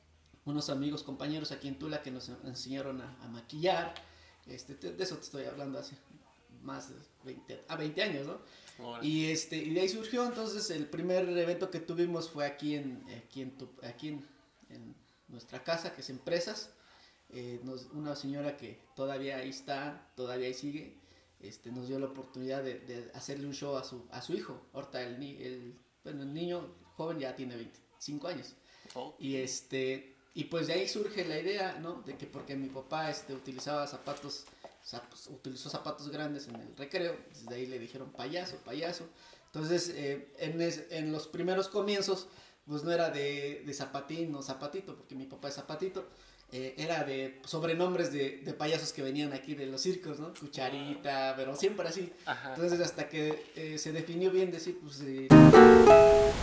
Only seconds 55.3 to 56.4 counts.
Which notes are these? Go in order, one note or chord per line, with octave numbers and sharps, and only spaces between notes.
D#2 C3 D#4
A#3 F#4 G4 A4
G#4 E5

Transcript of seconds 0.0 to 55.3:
unos amigos, compañeros aquí en Tula que nos enseñaron a, maquillar, este, de eso te estoy hablando hace más de 20, a 20 años, ¿no? Y, este, y de ahí surgió entonces el primer evento que tuvimos fue aquí en, aquí en, aquí en, nuestra casa, que es Empresas. Eh, una señora que todavía ahí está, todavía ahí sigue, este, nos dio la oportunidad de, hacerle un show a su, a su hijo. Ahorita el, el, bueno, el niño joven ya tiene 25 años. Y este y pues de ahí surge la idea, ¿no? De que porque mi papá este, utilizaba zapatos, utilizó zapatos grandes en el recreo, desde ahí le dijeron payaso, payaso. Entonces, eh, en, en, los primeros comienzos, pues no era de, de, zapatín o zapatito, porque mi papá es zapatito, eh, era de sobrenombres de, de, payasos que venían aquí de los circos, ¿no? Cucharita, pero siempre así. Entonces, hasta que eh, se definió bien decir, pues